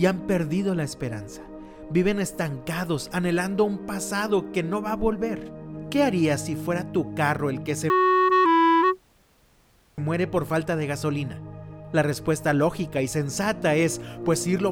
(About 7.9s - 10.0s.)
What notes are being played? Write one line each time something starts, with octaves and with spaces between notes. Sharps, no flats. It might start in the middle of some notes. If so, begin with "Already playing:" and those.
Already playing: F#4
F#4
E4
F#4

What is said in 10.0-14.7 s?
muere por falta de gasolina? La respuesta lógica y sensata es pues ir lo